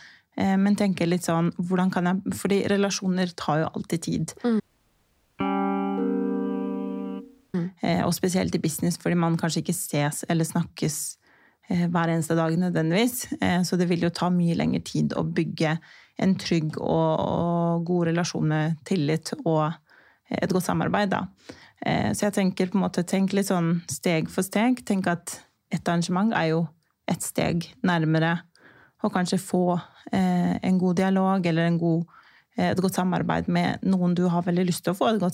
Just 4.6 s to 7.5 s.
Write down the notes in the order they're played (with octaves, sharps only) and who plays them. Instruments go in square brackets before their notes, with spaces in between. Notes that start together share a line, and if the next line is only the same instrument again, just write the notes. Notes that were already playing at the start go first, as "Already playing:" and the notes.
[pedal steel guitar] G3 [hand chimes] C#4 G5 G#5
[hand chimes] B3 C#4 A#4